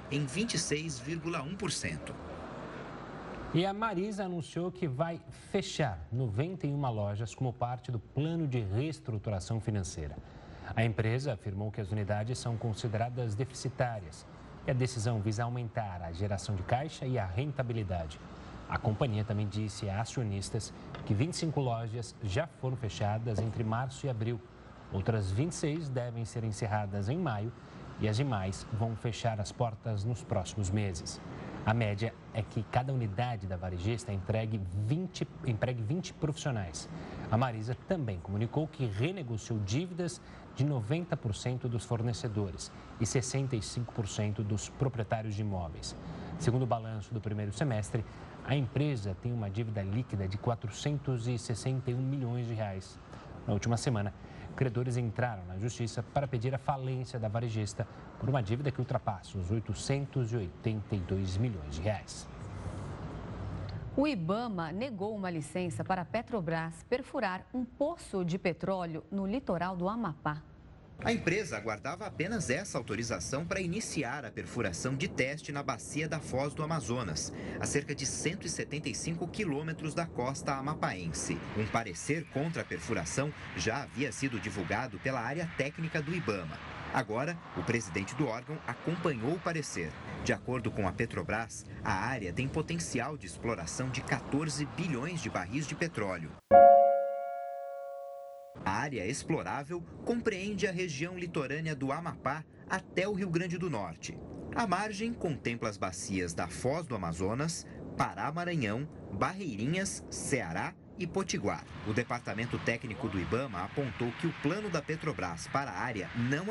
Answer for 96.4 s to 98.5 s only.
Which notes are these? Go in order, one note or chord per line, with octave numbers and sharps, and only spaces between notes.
C#5 F5